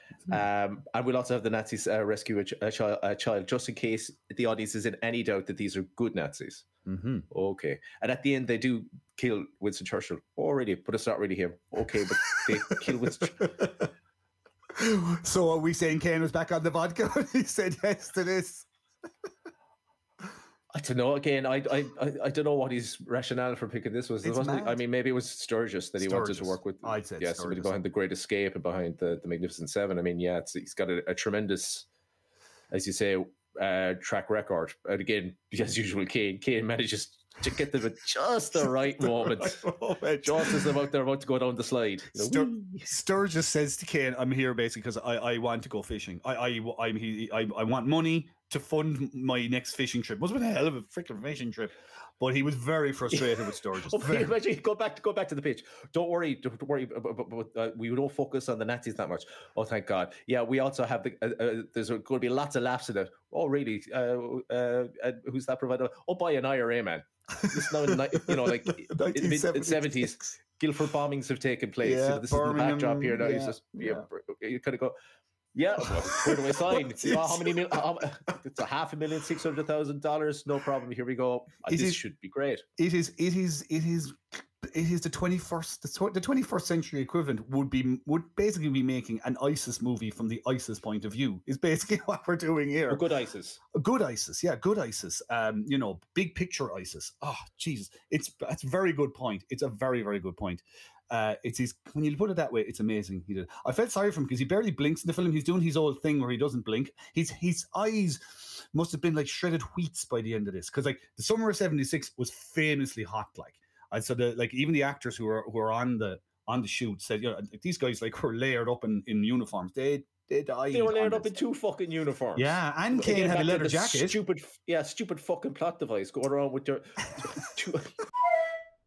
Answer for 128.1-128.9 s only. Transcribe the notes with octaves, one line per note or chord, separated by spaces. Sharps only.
B5
F5
E5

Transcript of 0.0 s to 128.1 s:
Um, and we'll also have the Nazis uh, rescue a, ch- a, chi- a child, just in case the audience is in any doubt that these are good Nazis. Mm-hmm. Okay. And at the end, they do kill Winston Churchill. Already, but it's not really him. Okay, but they kill Winston. So are we saying Caine was back on the vodka he said yes to this? I don't know. Again, I, I I don't know what his rationale for picking this was. It's wasn't- mad. I mean, maybe it was Sturges that he wanted to work with. I'd say yeah, somebody behind the Great Escape and behind the the Magnificent Seven. I mean, yeah, it's, he's got a, a tremendous, as you say, uh, track record. And again, as usual, Caine Caine manages to get them at just the right moment, just as they're about they're about to go down the slide. You know, Stur- Sturges says to Caine, "I'm here basically because I, I want to go fishing. I I I'm he, I, I want money to fund my next fishing trip. Was a hell of a freaking fishing trip, but he was very frustrated with Sturges. Oh, Very- imagine go back to go back to the pitch. Don't worry, don't worry. But, but, but, uh, we don't focus on the Nazis that much. Oh, thank God. Yeah, we also have the. Uh, uh, there's going to be lots of laughs in it. Oh, really? Uh, uh, uh, who's that provider? Oh, by an IRA man. It's now in the you know like in seventies. Guildford bombings have taken place. Yeah, You know, this is the backdrop here now. yeah, It's just yeah, you kind of go. Yeah, where do I sign? Oh, how many mil- how, it's a half a million, six hundred thousand dollars. No problem. Here we go. It this is- should be great. it is it is it is it is the 21st the 21st century equivalent would be would basically be making an ISIS movie from the ISIS point of view is basically what we're doing here. A good ISIS. A good ISIS yeah good ISIS. Um you know big picture ISIS. Oh Jesus. It's that's a very good point. It's a very very good point. Uh it's when you put it that way it's amazing he did. I felt sorry for him because he barely blinks in the film. He's doing his old thing where he doesn't blink. His his eyes must have been like shredded wheats by the end of this because like the summer of 76 was famously hot like and so the like even the actors who are who are on the on the shoot said you know these guys like were layered up in in uniforms. They they died They were on layered this. up in two fucking uniforms. yeah and Caine Again, had a leather jacket Stupid, yeah, stupid fucking plot device going around with their two